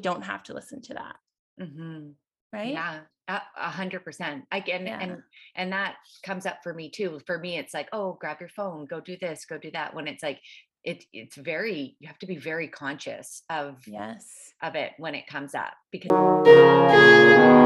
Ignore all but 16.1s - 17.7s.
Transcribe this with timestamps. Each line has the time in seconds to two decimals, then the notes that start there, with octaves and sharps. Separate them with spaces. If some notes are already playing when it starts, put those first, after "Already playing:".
Already playing: D#3 F#3
16.46 C#3 F3 A#4
16.90 A#2 C#3 G#4
17.34 B2 D#3